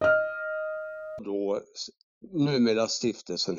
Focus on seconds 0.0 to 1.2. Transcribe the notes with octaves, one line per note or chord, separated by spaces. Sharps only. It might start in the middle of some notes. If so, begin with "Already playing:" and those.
D#5 F6